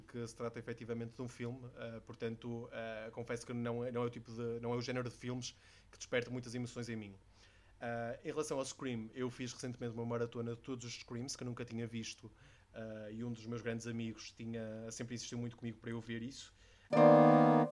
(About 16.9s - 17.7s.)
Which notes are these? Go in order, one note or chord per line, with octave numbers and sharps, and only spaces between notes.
D#3 A#3 B3 C5 D5